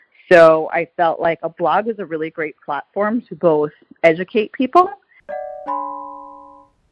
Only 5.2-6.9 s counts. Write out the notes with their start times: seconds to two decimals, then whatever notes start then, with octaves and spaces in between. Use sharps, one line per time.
5.29 D5 D#5 F#5
5.66 D4 C#5 G#5 B5 C6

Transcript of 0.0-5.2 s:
So I felt like a blog was a really great platform to both educate people